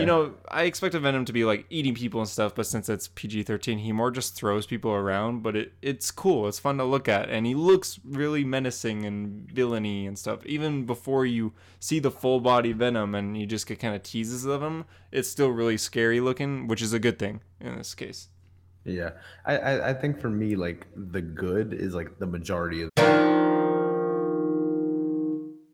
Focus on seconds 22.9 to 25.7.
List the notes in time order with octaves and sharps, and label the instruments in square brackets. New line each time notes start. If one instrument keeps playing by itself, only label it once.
[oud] D#3 F3 D4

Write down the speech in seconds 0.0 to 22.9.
You know, I expected Venom to be like eating people and stuff, but since it's PG-13, he more just throws people around. But it, it's cool. It's fun to look at, and he looks really menacing and villainy and stuff. Even before you see the full body Venom, and you just get kind of teases of him, it's still really scary looking, which is a good thing in this case. Yeah, I, I, I think for me, like the good is like the majority of